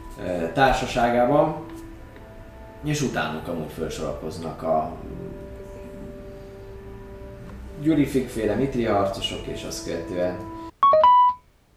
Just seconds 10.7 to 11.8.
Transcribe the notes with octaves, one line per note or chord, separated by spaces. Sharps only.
C#6
D#5
B5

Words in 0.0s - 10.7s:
társaságában, és utánuk amúgy felsorakoznak a Gyurifik féle mitri harcosok, és azt követően